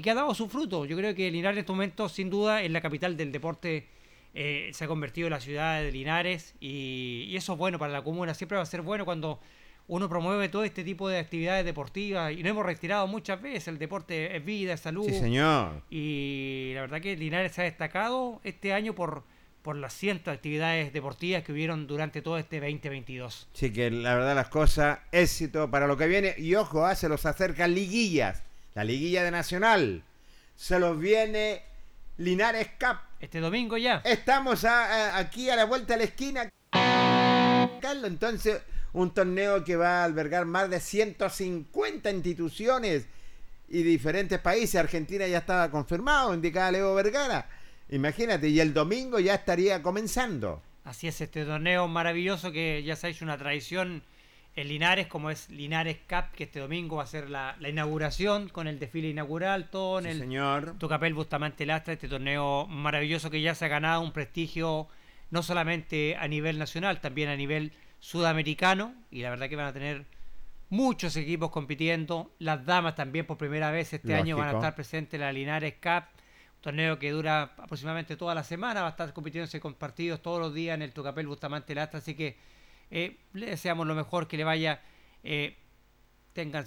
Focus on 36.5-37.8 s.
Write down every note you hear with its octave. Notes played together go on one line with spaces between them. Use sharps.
F#3 B3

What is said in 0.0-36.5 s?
que ha dado su fruto. Yo creo que Linares en este momento, sin duda, es la capital del deporte. Eh, se ha convertido en la ciudad de Linares y, eso es bueno para la comuna. Siempre va a ser bueno cuando uno promueve todo este tipo de actividades deportivas y no hemos retirado muchas veces. El deporte es vida, es salud. Sí, señor. Y la verdad que Linares se ha destacado este año por, por las cientos de actividades deportivas que hubieron durante todo este 2022. Sí, que la verdad las cosas, éxito para lo que viene. Y ojo, ah, se los acercan liguillas. La liguilla de Nacional. Se los viene Linares Cup. Este domingo ya. Estamos a- a- aquí a la vuelta de la esquina,